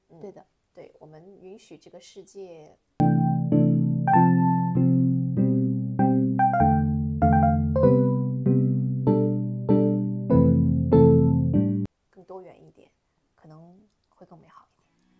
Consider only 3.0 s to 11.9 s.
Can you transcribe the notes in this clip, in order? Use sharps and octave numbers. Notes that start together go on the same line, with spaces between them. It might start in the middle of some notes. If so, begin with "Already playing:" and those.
Already playing: C3 E3 A3 D4 G5
C3 E3 A3 D4
G5
C3 F3 C4 A5
C3 F3 C4
B2 G3 C4
B2 G3 C4 G5
G5
F5
E2 D3 A3 G5
E2 D3 A3 F5
G5
F5
C5
C3 G3 B3 B4
C3 G3 B3
B2 G3 D4 A4
B2 G3 D4 A4
F2 C3 E3 A3 C4 B4
F2 C3 E3 A3 C4 A4
A2 G3 D4